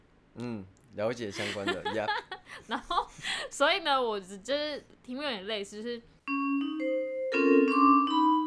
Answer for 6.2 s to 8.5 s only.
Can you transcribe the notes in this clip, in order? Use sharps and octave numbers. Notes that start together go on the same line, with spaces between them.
C#4
D#4
C5
C4 C#4 F4 A4 A#4
C#4 D4 C6 D6
D#4 B5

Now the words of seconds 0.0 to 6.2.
嗯，了解相关的 呀。然后所以呢，我只就是题目有点类似，就是